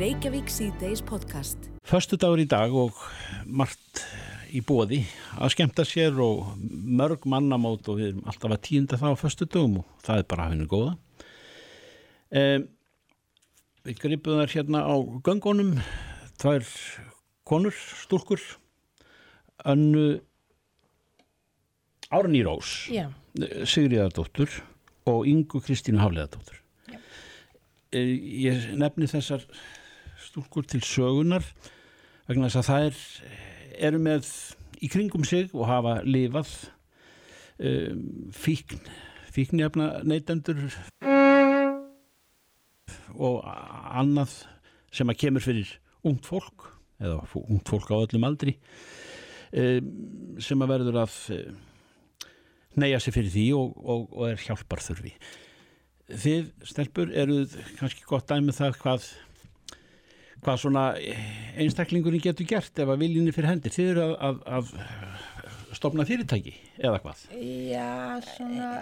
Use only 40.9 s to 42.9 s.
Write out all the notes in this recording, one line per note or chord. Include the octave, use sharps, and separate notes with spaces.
C#4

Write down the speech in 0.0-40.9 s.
Reykjavík C-Days podcast. Föstu dagur í dag og margt í bóði að skemmta sér og mörg mannamót og við erum alltaf að tíunda það á föstu dagum og það er bara hafinu góða. Um, við gripum þar hérna á göngunum, tvær konur, stúlkur, önnu Árni Rós, Já, Sigriðardóttur og Ingu Kristínu Hafleðardóttur. Eh, Ég nefni þessar stúlkur til sögunar vegna þess að það er, eru með í kringum sig og hafa lifað um, fíkn, fíknjafna neytendur